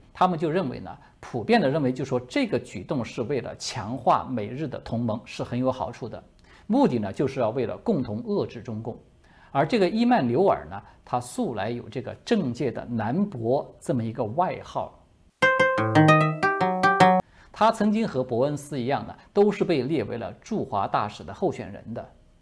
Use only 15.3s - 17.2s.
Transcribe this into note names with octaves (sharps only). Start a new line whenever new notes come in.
C5
C5
A2
D#3
D#5
E5
G4
F#3
G4
F#3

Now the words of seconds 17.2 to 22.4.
他曾经和伯恩斯一样呢，都是被列为了驻华大使的候选人的。